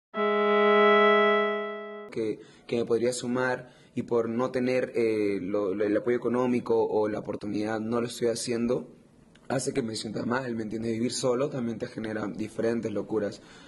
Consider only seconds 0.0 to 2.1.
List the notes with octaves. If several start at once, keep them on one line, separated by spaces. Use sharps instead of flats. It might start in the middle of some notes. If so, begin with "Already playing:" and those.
G#3 E5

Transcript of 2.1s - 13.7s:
que, que me podría sumar y por no tener eh, lo- lo- el apoyo económico o la oportunidad no lo estoy haciendo, hace que me sienta mal, ¿me entiendes? Vivir solo también te genera diferentes locuras.